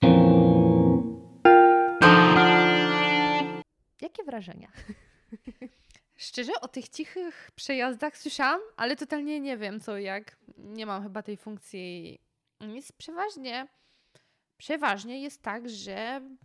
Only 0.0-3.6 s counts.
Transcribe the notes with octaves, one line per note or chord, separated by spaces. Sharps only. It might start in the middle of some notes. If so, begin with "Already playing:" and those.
F2 A#2 E3 A#3 C4 C#4
F4 A#4 G5
D3 D#3 F3 D#4 A4 G6
D4 F#5 F6